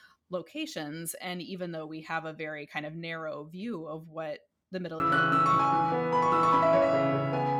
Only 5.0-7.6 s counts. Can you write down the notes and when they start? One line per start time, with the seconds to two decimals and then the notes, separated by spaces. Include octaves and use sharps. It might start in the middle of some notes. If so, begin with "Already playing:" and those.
Already playing: C#3 E3 E6
5.12 C#4 F#6
5.32 C#4 E6
5.46 C#6
5.53 E3
5.59 G#5
5.72 E3
5.92 B3
6.12 B3 B5
6.22 C#6
6.32 E3 E6
6.43 C#6
6.52 C#4 B5
6.62 E5
6.73 E3 C#5
6.82 E5
6.93 C#3
7.12 C#3
7.32 B3 G#5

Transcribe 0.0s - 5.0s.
locations. And even though we have a very kind of narrow view of what the Middle